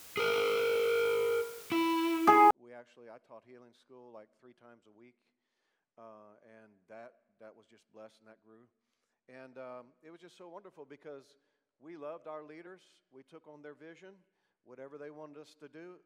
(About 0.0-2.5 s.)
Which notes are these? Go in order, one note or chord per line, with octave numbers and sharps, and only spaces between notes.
G#4 A#4
E4
G#4